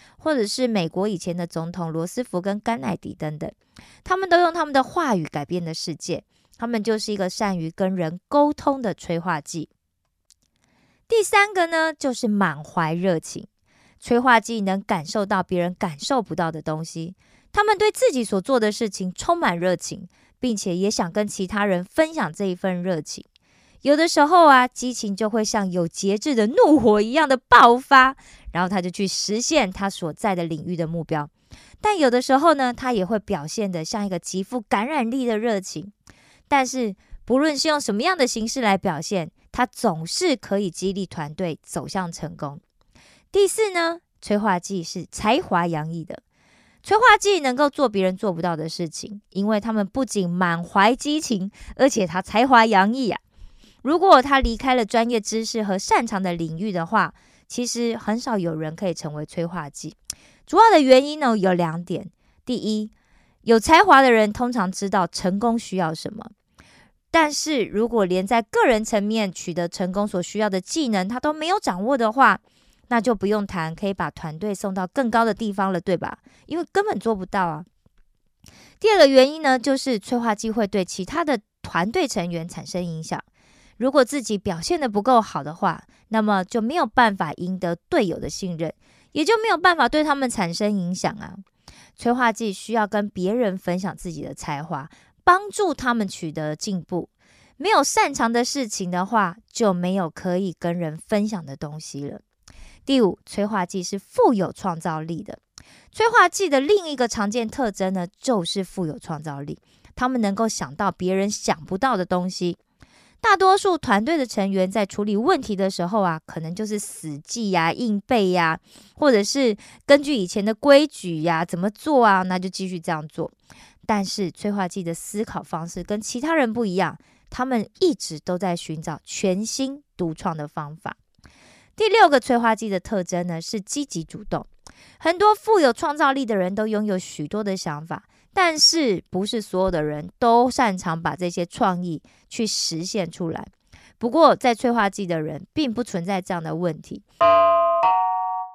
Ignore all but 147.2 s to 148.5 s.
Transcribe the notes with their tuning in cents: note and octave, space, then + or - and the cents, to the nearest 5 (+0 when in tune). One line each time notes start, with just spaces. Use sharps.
E5 +35 C6 +0 D#6 +0
F#5 +0 A#5 -5 C#6 +45